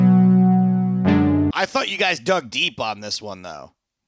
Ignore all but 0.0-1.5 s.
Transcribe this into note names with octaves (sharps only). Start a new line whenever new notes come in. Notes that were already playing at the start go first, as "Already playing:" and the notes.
Already playing: B2 F#3 F#5
F#2 D3 G#3 D4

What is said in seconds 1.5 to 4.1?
I thought you guys dug deep on this one though.